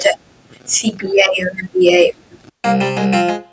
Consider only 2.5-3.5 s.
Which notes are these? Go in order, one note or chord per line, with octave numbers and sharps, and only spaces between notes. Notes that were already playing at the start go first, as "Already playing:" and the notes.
C2 A#3
C3 G3
C2 G#3
F3 C4
G#3